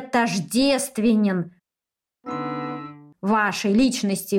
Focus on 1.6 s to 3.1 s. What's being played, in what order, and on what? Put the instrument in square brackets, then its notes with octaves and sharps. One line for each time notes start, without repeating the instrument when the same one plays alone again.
[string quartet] D3 [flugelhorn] B3 [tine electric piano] C#4 D#4 C6 [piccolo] E6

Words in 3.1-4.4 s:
вашей личности.